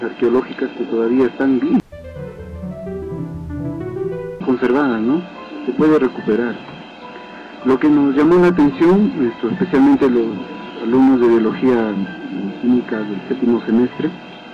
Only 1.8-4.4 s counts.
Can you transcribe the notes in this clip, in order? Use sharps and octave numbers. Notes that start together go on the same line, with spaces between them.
E2 D5
C5
D3 F#3 B4
A4
E2 C5
D5
D3 F#3
E5
E2 G4
E4
C3 E3
D4
E2
D4
C3 E3
E4
A2 F#4
G4
E3
B4